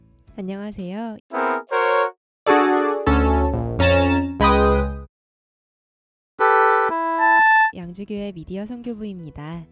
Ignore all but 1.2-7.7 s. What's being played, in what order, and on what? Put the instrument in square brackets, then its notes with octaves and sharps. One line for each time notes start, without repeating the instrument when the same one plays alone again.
[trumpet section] B3 C4 E4 G#4 A#4
F#4 A#4 C5 C#5
[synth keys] D4 F#4 G#4 A4 D5
D2 C#4 A4 A5
A#1
F2 C#4 A#5 A6 E7
C#2 G#3 B4 G5 D#6
[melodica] G4 A4 B4
E4
[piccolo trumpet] A5